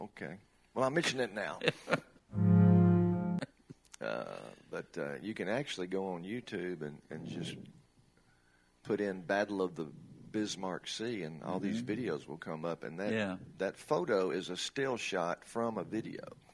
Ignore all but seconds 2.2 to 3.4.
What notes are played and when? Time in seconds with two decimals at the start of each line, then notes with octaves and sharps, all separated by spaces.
2.31 G#2 F3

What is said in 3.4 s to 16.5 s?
uh, but uh, you can actually go on YouTube and, and just put in "Battle of the Bismarck Sea," and all these videos will come up. And that Mm-hmm. Yeah. that photo is a still shot from a video,